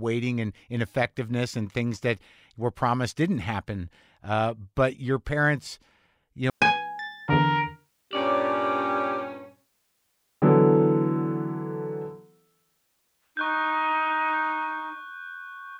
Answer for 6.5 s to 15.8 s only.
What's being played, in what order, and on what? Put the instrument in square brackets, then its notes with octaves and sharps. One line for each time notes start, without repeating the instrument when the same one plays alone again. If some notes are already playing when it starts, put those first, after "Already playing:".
[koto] G#5
[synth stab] A6
[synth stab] E2 D3 [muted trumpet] A#4
[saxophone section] G2 A#2 C#4 [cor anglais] G4 [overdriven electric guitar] D5
[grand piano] D3 E3 F#3 B3 E4 A4
[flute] D#4 [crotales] C#6 F#6 G6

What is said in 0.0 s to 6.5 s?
waiting and ineffectiveness and things that were promised didn't happen. Uh, but your parents, you